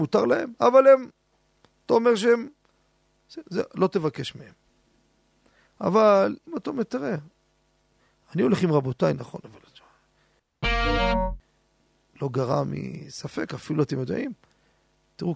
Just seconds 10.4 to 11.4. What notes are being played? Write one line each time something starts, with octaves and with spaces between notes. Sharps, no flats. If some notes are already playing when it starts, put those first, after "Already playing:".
F1 A#3
G2
F#3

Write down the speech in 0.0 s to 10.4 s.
מותר להם? אבל הם, אתה אומר שהם, זה, זה, לא תבקש מהם. אבל אם אתה אומר, תראה, אני הולך עם רבותיי, נכון, אבל